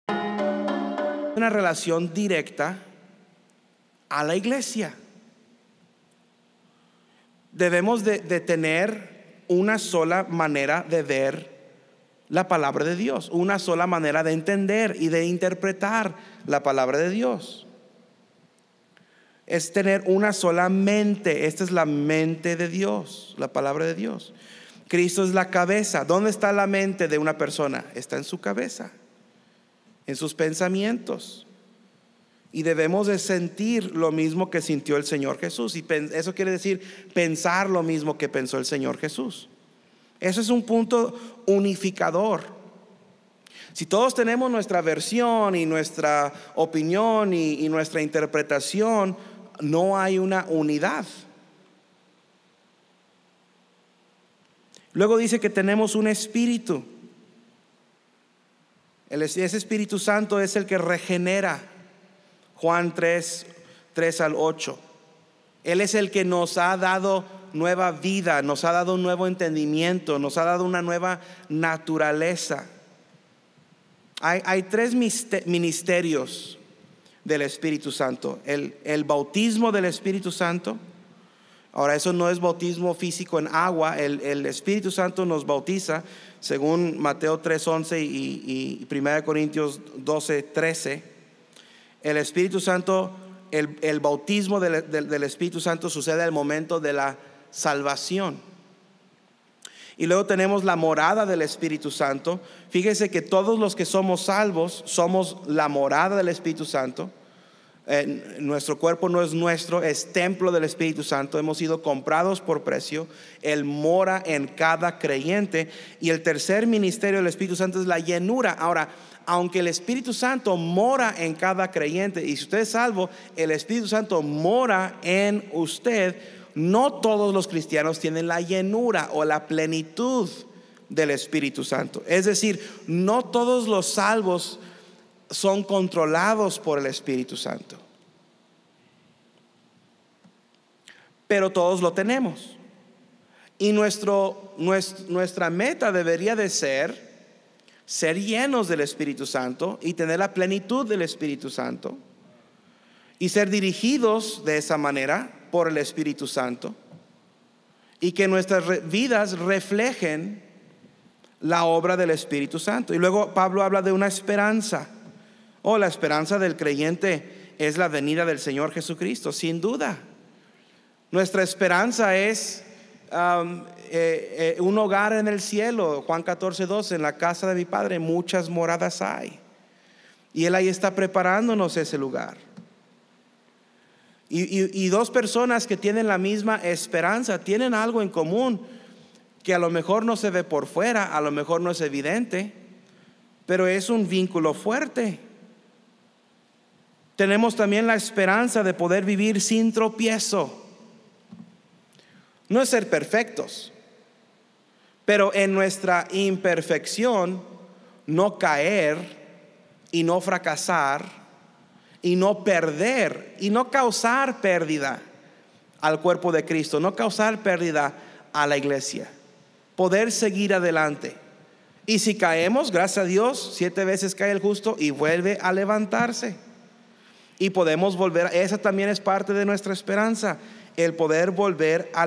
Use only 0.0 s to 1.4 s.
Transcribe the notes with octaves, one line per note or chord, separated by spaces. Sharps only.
G#3 F4 G#4
D4 F#4
C#4 F4
D4 F#4